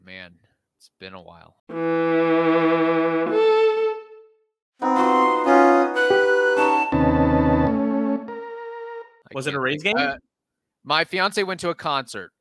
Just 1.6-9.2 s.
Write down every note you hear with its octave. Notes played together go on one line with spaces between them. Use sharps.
E3
A4
B3 C4 D#4 B4
F4 F#4 C6
C#4 F4 F#4 F#5 D#6
B4 F#6
G4
C#4 D#4 C#5 A5
D#2 C3 C#4 D#4 B4 A5
A3 C#4
A#4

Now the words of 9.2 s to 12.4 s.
I was it a Rays game? Uh, my fiance went to a concert.